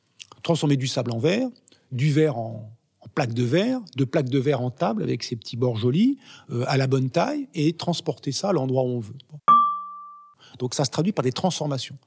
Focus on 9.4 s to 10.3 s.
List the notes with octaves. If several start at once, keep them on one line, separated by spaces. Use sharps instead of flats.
D6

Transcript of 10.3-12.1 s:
Donc ça se traduit par des transformations.